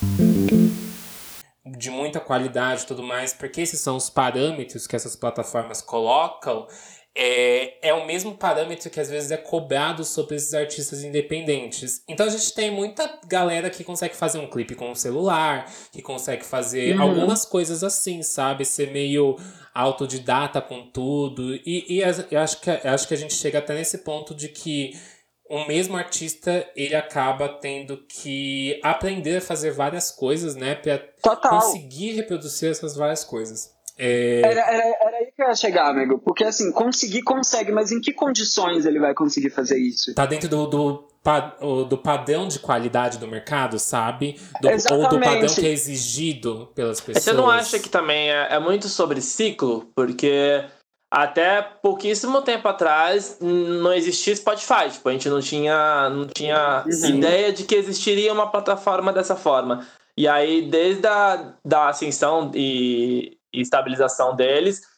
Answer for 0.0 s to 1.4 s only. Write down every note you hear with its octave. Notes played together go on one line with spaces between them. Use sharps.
G2
F3 A3
G2
F3 A3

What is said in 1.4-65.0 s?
de muita qualidade e tudo mais, porque esses são os parâmetros que essas plataformas colocam, é, é o mesmo parâmetro que às vezes é cobrado sobre esses artistas independentes. Então a gente tem muita galera que consegue fazer um clipe com o um celular, que consegue fazer uhum. algumas coisas assim, sabe? Ser meio autodidata com tudo. E, e eu, acho que, eu acho que a gente chega até nesse ponto de que o mesmo artista ele acaba tendo que aprender a fazer várias coisas, né? Pra conseguir reproduzir essas várias coisas. É... Era, era, era aí que eu ia chegar, amigo. Porque assim, conseguir consegue, mas em que condições ele vai conseguir fazer isso? Tá dentro do, do, do padrão de qualidade do mercado, sabe? Do, ou do padrão que é exigido pelas pessoas. Você não acha que também é, é muito sobre ciclo? Porque até pouquíssimo tempo atrás não existia Spotify. Tipo, a gente não tinha, não tinha uhum. ideia de que existiria uma plataforma dessa forma. E aí, desde a da ascensão e e estabilização deles,